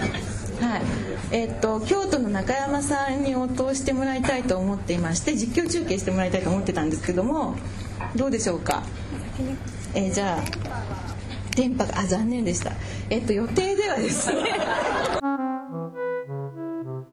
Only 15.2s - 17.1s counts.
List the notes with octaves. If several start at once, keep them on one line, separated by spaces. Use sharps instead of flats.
C#4
C4
E3
B4
C#3
E4
C3